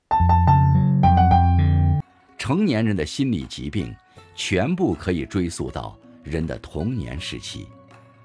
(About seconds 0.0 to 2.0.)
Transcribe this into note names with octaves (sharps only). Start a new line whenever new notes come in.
A5
F2
A5
C#3 A5
F#3
F2 G5
F#5
F2 G5
D3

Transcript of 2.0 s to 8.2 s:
成年人的心理疾病全部可以追溯到人的童年时期。